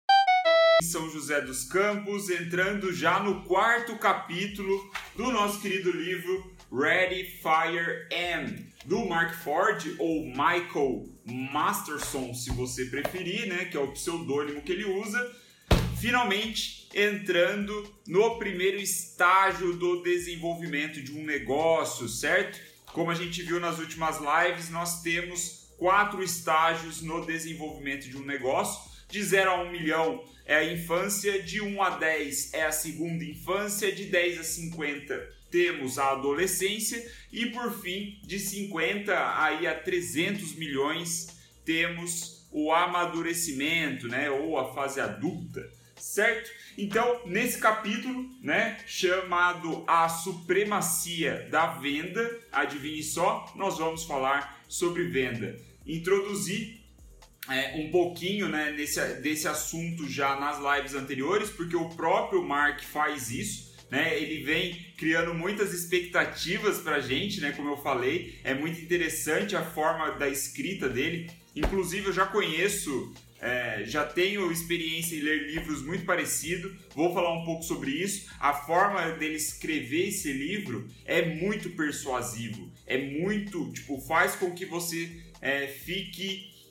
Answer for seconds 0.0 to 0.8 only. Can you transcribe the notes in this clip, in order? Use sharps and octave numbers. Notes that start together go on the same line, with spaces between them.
G5
F#5
E5